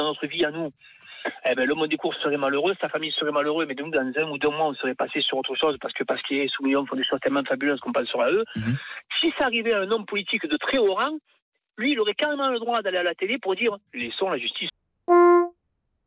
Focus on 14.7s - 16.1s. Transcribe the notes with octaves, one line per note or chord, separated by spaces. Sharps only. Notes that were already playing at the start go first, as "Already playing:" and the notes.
F4